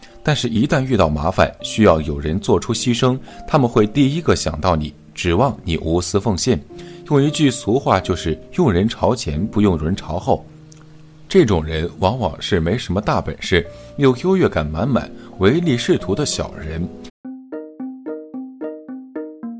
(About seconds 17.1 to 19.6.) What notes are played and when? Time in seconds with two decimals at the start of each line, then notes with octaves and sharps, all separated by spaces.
17.25 C4
17.52 D#4 A#4 D#5
17.80 C4
18.06 D#4 A#4 D#5
18.34 C4
18.61 D#4 A#4 D#5
18.89 C4
19.16 D#4 A#4 D#5
19.43 A#3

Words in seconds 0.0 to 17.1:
但是，一旦遇到麻烦，需要有人做出牺牲，他们会第一个想到你，指望你无私奉献。用一句俗话就是“用人朝前，不用人朝后”。这种人往往是没什么大本事，又优越感满满、唯利是图的小人。